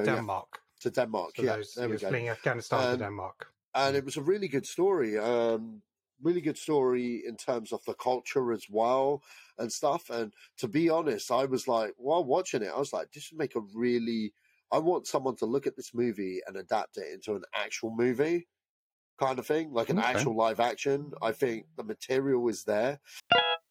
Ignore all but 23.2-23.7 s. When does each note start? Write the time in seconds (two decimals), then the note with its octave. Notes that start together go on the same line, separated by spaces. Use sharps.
23.32 F5
23.35 B4
23.38 G#5
23.41 E5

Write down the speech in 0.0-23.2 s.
Denmark. to Denmark. So yeah, those, there he was go. fleeing Afghanistan Um, to Denmark. and it was a really good story. Um, really good story in terms of the culture as well and stuff. And to be honest, I was like, while watching it, I was like, this would make a really. I want someone to look at this movie and adapt it into an actual movie. Kind of thing, like an Okay. actual live action. I think the material is there.